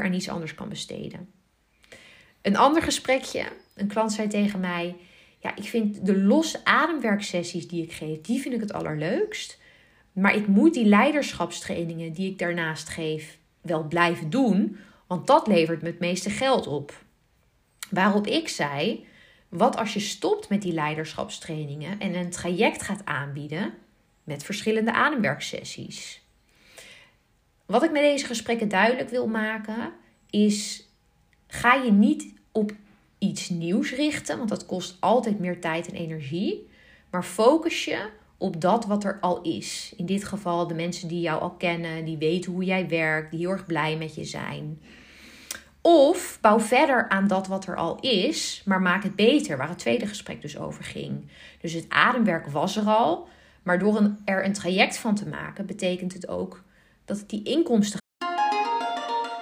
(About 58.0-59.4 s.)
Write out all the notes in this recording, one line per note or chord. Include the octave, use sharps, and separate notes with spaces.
F4
G#5
G#4
A#4
F5
D5
A#4
F5